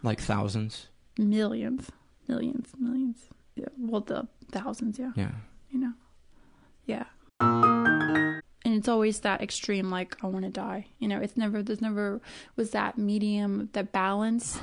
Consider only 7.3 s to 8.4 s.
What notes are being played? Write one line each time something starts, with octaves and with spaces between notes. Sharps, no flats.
A#2 E6
A#3 D#6
D#3 G6
G#6
D#3
A#6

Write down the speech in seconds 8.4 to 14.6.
And it's always that extreme, like I want to die. You know, it's never there's never was that medium, that balance.